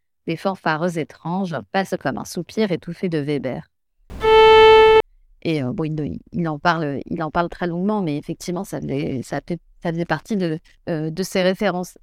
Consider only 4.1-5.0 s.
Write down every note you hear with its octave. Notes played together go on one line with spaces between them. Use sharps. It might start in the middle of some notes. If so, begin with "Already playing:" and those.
A4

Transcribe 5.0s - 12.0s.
Et euh, bon, il, en parle, il en parle très longuement, mais effectivement, ça, fait ça faisait partie de, euh, de ces références.